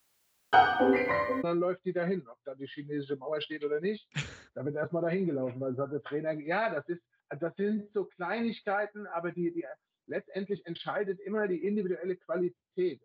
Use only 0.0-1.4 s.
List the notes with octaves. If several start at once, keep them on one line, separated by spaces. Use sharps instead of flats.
F#5 G5 A#5 D#6 F#6 G6
D6
B3 C4 D4 G4 G#4 B4
B6 C7 D7
D5 C6 A#6
C4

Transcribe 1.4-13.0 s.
dann läuft die dahin. Ob da die chinesische Mauer steht oder nicht, da wird erstmal dahin gelaufen, weil sagt der Trainer, ja, das ist, das sind so Kleinigkeiten, aber die, die letztendlich entscheidet immer die individuelle Qualität.